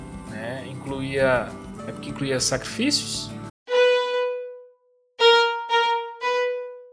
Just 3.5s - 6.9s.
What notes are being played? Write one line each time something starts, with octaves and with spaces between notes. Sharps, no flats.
B4
A#4
A#4
B4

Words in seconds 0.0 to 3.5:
né? incluía, é porque incluía sacrifícios,